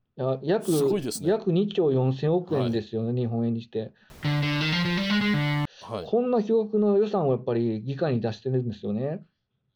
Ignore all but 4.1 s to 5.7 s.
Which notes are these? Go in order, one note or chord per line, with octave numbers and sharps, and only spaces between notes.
D3
D3
D#3
F3
F3
G3
G#3
G#3
D3